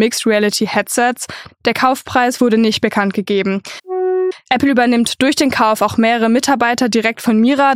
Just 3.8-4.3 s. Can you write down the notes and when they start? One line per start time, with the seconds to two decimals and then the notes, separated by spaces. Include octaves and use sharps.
3.87 F#4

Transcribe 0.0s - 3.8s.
Mixed Reality Headsets. Der Kaufpreis wurde nicht bekannt gegeben.